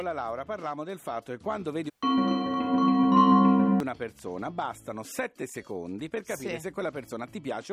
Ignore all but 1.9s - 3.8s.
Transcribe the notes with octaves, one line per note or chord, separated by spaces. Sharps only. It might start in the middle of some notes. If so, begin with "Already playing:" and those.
C4 C#6
G3
C4 C#6
G3
C#6
C4
G3 C#6
C4
G3
C6
C4 C#6
G3
C4
G3